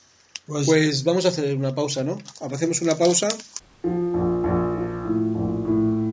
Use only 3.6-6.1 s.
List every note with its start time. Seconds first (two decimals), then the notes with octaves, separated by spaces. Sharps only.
3.84 F3
4.14 A#1
4.44 A#1
4.75 F3
5.05 A2
5.35 A#1
5.65 A2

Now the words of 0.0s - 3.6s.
Pues, pues, vamos a hacer una pausa, ¿no? Hacemos una pausa